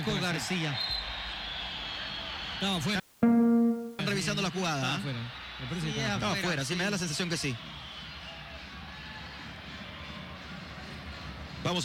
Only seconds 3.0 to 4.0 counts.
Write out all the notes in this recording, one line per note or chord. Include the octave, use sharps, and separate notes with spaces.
A#3